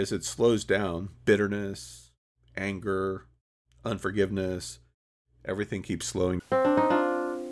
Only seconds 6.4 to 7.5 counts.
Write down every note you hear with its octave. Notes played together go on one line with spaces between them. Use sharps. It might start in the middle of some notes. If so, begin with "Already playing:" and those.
Already playing: A#3
C4
D4
D#4
D4 F4